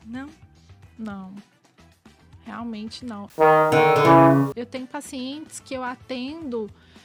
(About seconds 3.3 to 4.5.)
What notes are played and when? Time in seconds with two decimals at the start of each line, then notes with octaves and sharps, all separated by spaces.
3.39 D#3
3.71 D3 D#3
3.96 D3
4.04 C#3 E3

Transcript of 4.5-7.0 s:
Eu tenho pacientes que eu atendo